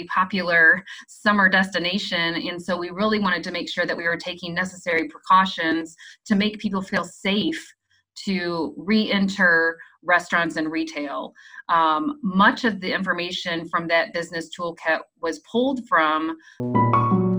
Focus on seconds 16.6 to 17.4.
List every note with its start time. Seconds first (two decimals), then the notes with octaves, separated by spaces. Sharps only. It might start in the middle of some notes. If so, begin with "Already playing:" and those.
Already playing: B2
16.74 A#2 B5
16.93 C#6
17.11 F#3